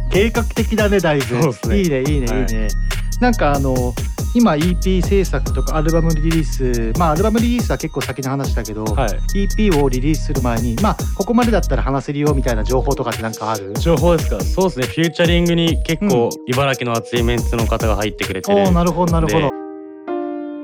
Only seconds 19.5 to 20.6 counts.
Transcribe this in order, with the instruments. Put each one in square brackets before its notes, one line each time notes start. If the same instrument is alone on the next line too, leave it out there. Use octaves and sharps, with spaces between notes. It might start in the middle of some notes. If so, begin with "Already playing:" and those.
Already playing: [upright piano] D#4 G4
D4 F4